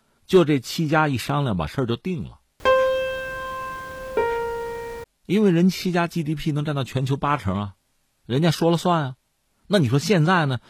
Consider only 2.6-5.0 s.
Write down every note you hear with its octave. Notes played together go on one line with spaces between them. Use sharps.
C5
A#4